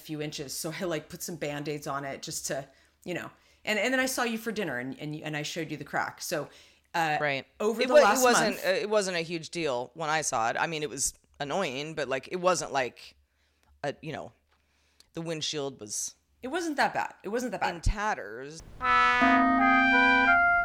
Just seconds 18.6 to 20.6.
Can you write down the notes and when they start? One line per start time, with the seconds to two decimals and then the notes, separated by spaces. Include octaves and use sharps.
18.83 B3 E6
19.21 A#3 C4 D#4 F5
19.60 G#4 G5
19.93 B4
20.27 F5